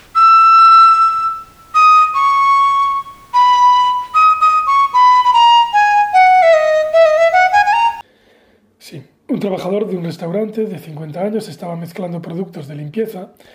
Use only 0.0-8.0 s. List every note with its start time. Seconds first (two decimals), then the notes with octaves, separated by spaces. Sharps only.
0.15 E6
1.74 D#6
2.14 C#6
3.34 B5
4.14 D#6
4.41 D#6
4.67 C#6
4.93 B5
5.25 B5
5.33 A#5
5.73 G#5
6.13 F#5
6.42 E5
6.53 D#5
6.93 E5
7.05 D#5
7.17 E5
7.33 F#5
7.52 G#5
7.66 G#5
7.73 A#5